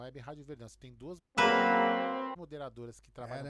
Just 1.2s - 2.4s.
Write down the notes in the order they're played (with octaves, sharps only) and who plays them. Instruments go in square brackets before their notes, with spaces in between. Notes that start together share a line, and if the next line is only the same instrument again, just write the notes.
[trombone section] F#3 A#3 [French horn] C4 [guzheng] B4 E5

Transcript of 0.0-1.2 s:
Web Rádio Verdão. Se tem duas